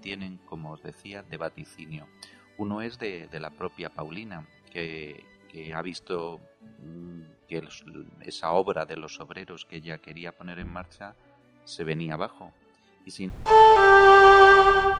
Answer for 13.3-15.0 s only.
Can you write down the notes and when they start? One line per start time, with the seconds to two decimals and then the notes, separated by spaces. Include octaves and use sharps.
13.48 A4
13.80 G4